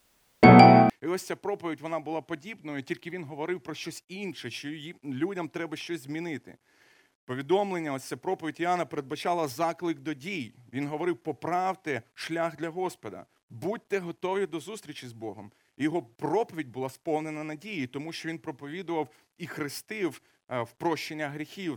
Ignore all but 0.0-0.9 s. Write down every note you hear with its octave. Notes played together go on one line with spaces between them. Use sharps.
B2 F#3 A3 E4 F#5
G5